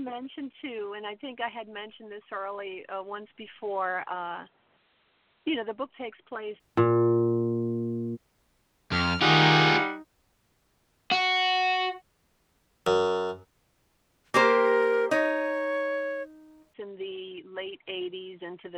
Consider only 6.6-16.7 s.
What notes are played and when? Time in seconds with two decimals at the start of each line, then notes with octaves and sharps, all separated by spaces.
6.77 A#2
8.92 F2 F6
9.22 D#3 G3 D#4 F4 G#4 F#5
11.12 F#4
12.87 F#2
14.34 A#3 G4 A#4 C5
15.11 D#4 C#5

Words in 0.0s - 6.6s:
mention too, and I think I had mentioned this early uh, once before. Uh, you know, the book takes place